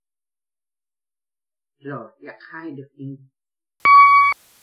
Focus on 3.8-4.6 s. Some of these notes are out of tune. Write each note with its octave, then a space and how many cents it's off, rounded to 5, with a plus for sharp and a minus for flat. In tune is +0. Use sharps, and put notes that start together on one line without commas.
C#6 +35